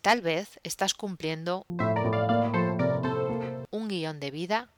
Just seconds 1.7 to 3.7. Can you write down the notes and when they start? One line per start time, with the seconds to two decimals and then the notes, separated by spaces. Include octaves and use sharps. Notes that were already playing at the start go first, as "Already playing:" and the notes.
Already playing: F3
1.79 A2 C5 E5
1.96 A#4 D5
2.04 A2
2.13 D5 F5
2.29 A#3 D5 F5
2.54 F3 A4 C5
2.79 C3 A#4 D5
3.03 C3 A4 C5
3.29 A#3